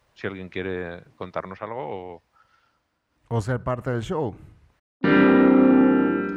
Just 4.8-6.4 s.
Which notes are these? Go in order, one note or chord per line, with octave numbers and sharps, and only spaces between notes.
A#1 E3 G3 A#3 C4